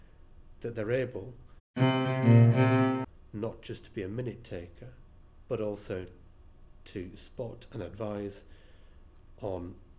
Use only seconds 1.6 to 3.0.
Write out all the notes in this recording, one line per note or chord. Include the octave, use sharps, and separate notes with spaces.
C3
A#2
C3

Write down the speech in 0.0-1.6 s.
that they're able